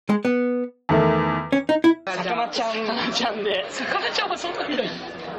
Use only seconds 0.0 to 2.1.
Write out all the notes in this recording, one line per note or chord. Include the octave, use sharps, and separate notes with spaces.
G#3
B3
E2 D#3 A3
C#4
D#4
E4